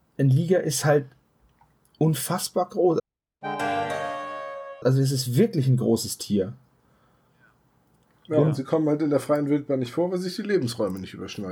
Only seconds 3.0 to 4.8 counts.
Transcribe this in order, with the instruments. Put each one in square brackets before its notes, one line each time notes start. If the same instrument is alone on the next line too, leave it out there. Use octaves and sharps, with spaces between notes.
[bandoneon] D3 G#3 G5
[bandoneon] G2 D4 G5 [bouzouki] D3 A#3 F5
[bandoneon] C#5 [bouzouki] D#5